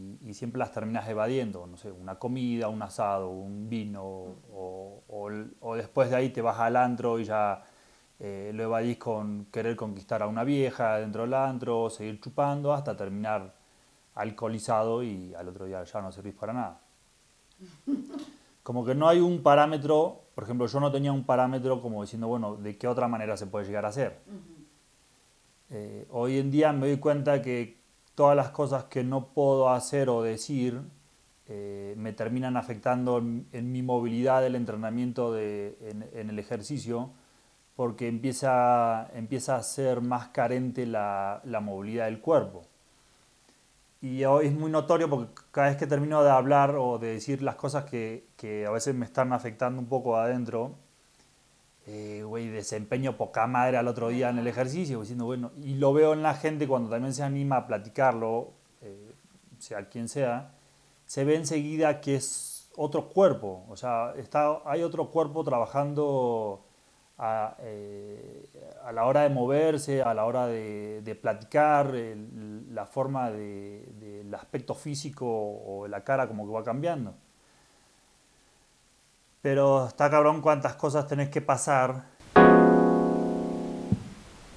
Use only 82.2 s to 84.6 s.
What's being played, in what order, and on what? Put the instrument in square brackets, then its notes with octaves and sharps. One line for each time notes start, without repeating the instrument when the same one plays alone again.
[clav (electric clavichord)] F3 G#3 B3 C#4 F#4 G#4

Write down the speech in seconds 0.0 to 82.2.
siempre las terminas evadiendo, no sé, una comida, un asado, un vino, o, después de ahí te vas al antro y ya eh, lo evadís con querer conquistar a una vieja dentro del antro, seguir chupando hasta terminar alcoholizado y al otro día ya no servís para nada. Como que no hay un parámetro, por ejemplo, yo no tenía un parámetro como diciendo, bueno, ¿de qué otra manera se puede llegar a hacer? Eh, hoy en día me doy cuenta que todas las cosas que no puedo hacer o decir eh, me terminan afectando en, mi movilidad del entrenamiento en, el ejercicio porque empieza, empieza a ser más carente la, movilidad del cuerpo. Y hoy es muy notorio porque cada vez que termino de hablar o de decir las cosas que, que a veces me están afectando un poco adentro, eh, desempeño poca madre al otro día en el ejercicio, diciendo, bueno, y lo veo en la gente cuando también se anima a platicarlo, eh, sea quien sea, se ve enseguida que es otro cuerpo, o sea, está, hay otro cuerpo trabajando a, eh, la hora de moverse, a la hora de, platicar, la forma del aspecto físico o la cara como que va cambiando. Pero está cabrón cuántas cosas tenés que pasar